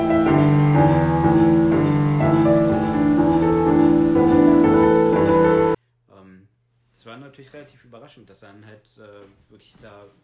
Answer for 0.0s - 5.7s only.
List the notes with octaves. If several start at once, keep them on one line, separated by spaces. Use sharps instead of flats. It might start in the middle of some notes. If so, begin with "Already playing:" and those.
Already playing: A2 E3 E5 G5
E5
G2 D3 G5
E2 E3
A2 E3
G2 D3
A2 E3 E5
D5
A2 E3
D4
E2 E3
A4
A2 E3 D4
A2 E3 B3
B3
D4
E4
A2 E3 A4
B4
A4
G2 E3 B4
B4
A4